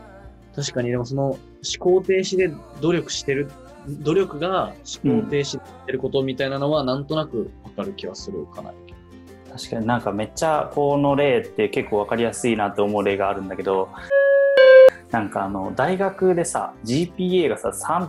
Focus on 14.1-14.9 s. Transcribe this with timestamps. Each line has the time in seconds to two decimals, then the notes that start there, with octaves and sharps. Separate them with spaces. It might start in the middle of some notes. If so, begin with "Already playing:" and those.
Already playing: C#5
14.57 C5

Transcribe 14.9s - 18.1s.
なんかあの大学でさ GPA がさ 3.